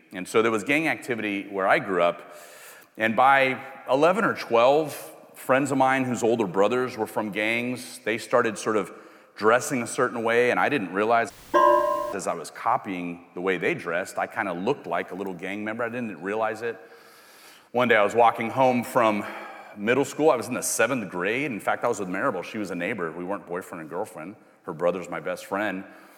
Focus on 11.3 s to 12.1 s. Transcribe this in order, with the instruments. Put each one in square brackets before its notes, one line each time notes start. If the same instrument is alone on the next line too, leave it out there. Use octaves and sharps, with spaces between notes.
[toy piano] E4 F4 D5 D#5 B5 C6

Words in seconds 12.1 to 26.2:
as I was copying the way they dressed, I kind of looked like a little gang member. I didn't realize it. One day I was walking home from middle school. I was in the seventh grade. In fact, I was with Maribel. She was a neighbor. We weren't boyfriend and girlfriend. Her brother's my best friend.